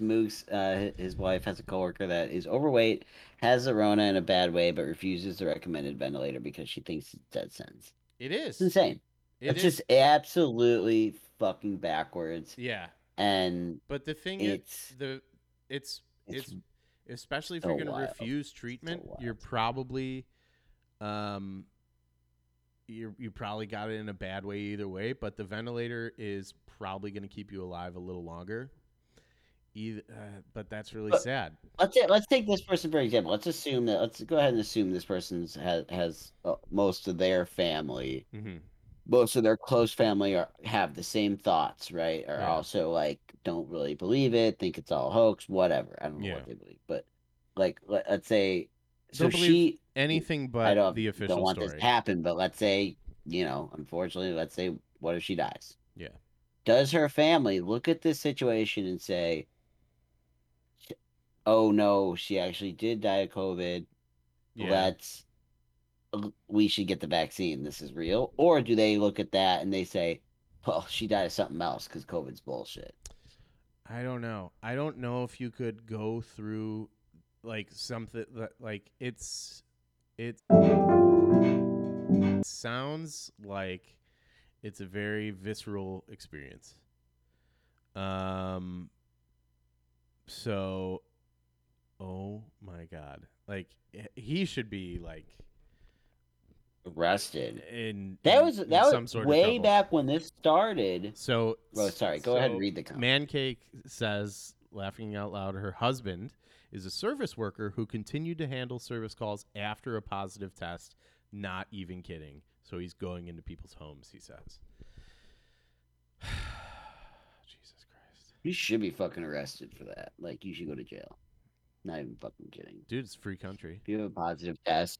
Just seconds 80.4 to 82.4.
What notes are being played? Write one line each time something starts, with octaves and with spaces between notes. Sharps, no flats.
F2 E3 G3 B3 E5
G4
F4
E4
B2 G3 B3 E4
G2 D3 G3 B3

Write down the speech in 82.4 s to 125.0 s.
sounds like it's a very visceral experience. Um so oh my god. Like he should be like Arrested. in That in- was that was some sort way back when this started. So, Oh, sorry. Go ahead and read the comment. Mancake says, laughing out loud, her husband is a service worker who continued to handle service calls after a positive test. Not even kidding. So he's going into people's homes. He says, "Jesus Christ, You should be fucking arrested for that. Like you should go to jail. Not even fucking kidding. dude, it's free country." If you have a positive test